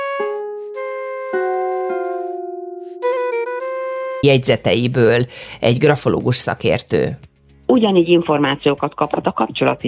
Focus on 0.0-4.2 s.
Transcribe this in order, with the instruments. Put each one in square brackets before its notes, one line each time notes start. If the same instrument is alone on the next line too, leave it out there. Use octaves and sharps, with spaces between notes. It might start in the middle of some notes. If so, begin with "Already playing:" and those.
Already playing: [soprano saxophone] C#5
[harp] G#4
[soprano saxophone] C5
[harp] F#4
F4
[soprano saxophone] B4
C5
B4
A#4
B4
C5